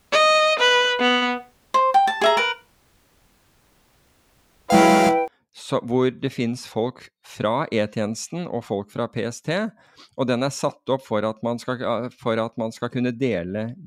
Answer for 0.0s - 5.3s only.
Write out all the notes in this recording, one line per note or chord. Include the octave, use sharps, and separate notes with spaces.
D#5
B4
B3
C5
G5
A5
G#4 E5 A#5
A#4 B4
F#3 G#3 E4 B4 F5 G5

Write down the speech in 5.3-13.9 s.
så, hvor det finnes folk fra E-tjenesten og folk fra PST. Og den er satt opp for at man skal, for at man skal kunne dele